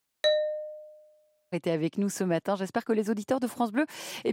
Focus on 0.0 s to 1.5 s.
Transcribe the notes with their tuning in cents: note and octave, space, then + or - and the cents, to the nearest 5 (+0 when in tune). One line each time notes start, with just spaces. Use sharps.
D#5 -35